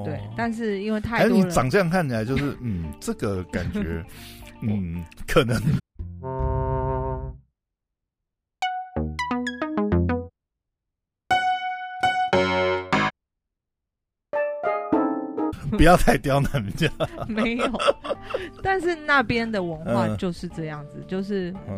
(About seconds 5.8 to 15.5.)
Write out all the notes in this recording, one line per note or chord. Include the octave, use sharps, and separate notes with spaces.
F2
C3
G#1 C#2
F#5
D#2
B5
B3
G#6
D#4
G#3
F2
B3
F#5
F#5
F#2
G#1
D5 A5
G#4 D#5 F5
C4 C#4 D#4 E4 A4
D#4 G#4 A#4